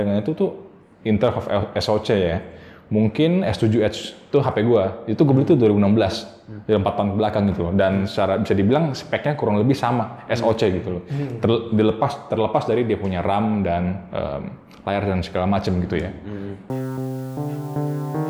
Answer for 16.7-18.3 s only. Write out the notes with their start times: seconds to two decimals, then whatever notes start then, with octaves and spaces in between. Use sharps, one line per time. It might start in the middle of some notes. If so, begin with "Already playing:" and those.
Already playing: C3
16.97 C3
17.37 D3
17.76 D3
18.14 D#3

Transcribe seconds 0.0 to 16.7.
dengan itu tuh in terms of SoC ya. Mungkin S7 Edge itu HP gua. Itu gue beli itu 2016. Dari 4 tahun ke belakang gitu loh. Dan secara bisa dibilang speknya kurang lebih sama SoC gitu loh. Ter- dilepas terlepas dari dia punya RAM dan em, layar dan segala macam gitu ya.